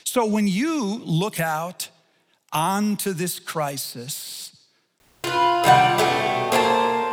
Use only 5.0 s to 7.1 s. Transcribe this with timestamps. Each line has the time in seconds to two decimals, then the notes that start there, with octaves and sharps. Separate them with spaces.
5.24 F4 B4
5.64 C3 D#3 G3 F#5
5.98 B2 E3 G3 A3
6.52 A#3 C5 G#5 A5